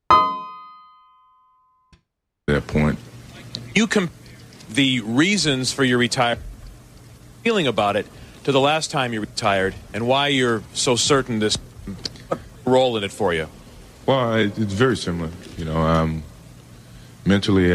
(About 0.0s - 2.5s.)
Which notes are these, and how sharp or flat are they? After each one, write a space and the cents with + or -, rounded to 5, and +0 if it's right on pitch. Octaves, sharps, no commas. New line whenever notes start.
C6 -40 D#6 +0